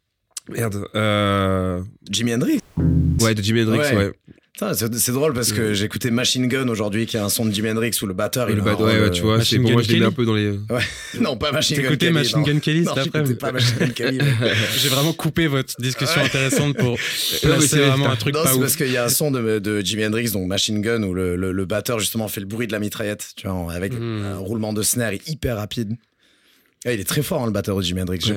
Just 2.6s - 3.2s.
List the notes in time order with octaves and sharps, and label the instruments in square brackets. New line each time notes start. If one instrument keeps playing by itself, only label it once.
[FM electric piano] E2 C3 D#3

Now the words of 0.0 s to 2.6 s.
Euh, merde. Euh, Jimi Hendrix.